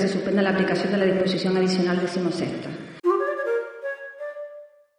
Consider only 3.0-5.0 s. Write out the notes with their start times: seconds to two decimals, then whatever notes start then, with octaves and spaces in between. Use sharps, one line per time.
3.04 F4
3.10 G4
3.19 C#5
3.27 D5
3.36 C#5
3.45 A#4
3.82 C#5
4.19 D5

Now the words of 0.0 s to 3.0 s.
se suspenda la aplicación de la disposición adicional decimosexta